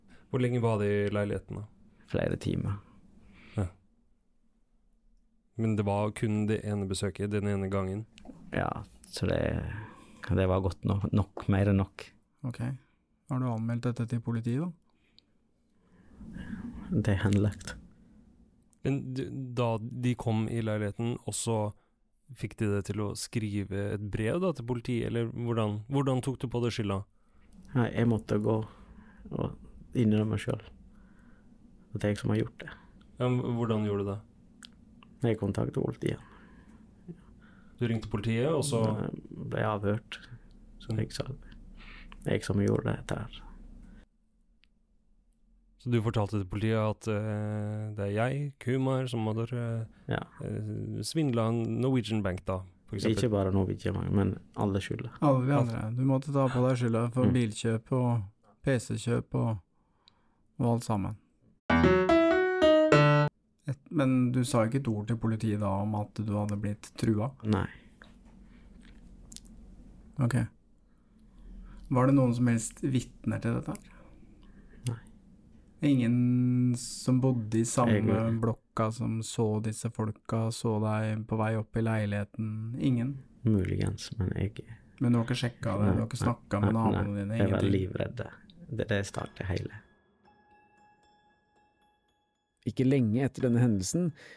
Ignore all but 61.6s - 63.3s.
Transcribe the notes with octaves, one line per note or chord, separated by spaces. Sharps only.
E2
F#3
E4
F#4
D#4
D3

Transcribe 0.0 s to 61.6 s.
Hvor lenge var det i leiligheten, da? Flere timer. Ja. Men det var kun det ene besøket den ene gangen. Ja, så det, det var godt nok, nok. Mer enn nok. Ok. Har du anmeldt dette til politiet, da? Det er henlagt. Men da de kom i leiligheten, og så fikk de det til å skrive et brev da til politiet, eller hvordan, hvordan tok du på deg skylda? Nei, jeg måtte gå og innrømme sjøl at det er jeg som har gjort det. Ja, men hvordan gjorde du det? Jeg kontaktet politiet. Du ringte politiet, og så Jeg ble avhørt. Så jeg sa det jeg som gjorde dette her. Så du fortalte til politiet at uh, det er jeg, Kumar, som hadde uh, Ja. svindla Norwegian Bank, da, for eksempel. Ikke bare Norwegian, Bank, men alle skylder. Alle vi andre. Du måtte ta på deg skylda for Mm. bilkjøp og PC-kjøp og, og alt sammen.